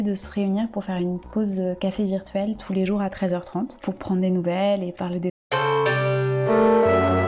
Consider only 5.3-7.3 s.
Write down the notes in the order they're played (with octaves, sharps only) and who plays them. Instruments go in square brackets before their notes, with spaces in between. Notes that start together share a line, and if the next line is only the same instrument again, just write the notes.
[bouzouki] C#3 A4 C5
[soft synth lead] C3 [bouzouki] G3 D4 G4
[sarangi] A3 [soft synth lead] A#4
[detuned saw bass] F#2 [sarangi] E5